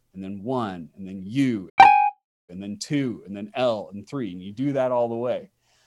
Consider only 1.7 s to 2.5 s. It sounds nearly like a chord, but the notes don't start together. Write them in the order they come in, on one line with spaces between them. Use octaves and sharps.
G5 A#5 G#5